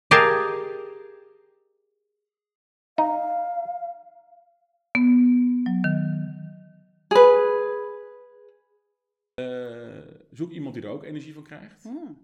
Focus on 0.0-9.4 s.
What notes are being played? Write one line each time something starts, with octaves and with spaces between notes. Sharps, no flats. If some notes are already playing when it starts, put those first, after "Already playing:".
G4 G#4 A#4 D#5 F5 A5
D#4 F5
B3
F#3
D#3
G#4 B4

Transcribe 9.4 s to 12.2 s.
Zoek iemand die er ook energie van krijgt. Mm.